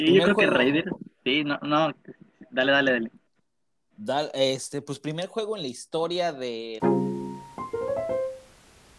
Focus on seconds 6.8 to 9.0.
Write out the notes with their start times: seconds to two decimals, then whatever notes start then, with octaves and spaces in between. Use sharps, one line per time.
6.82 C#3 G3 C4 F4 G#4 A#5
7.58 C6
7.73 A#4
7.81 C5
7.88 C#5
7.96 E5
8.09 C5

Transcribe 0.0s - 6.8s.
sí, yo primer creo que juego- Raiders. Sí, no, no. Dale, dale, dale. Da- este, pues primer juego en la historia de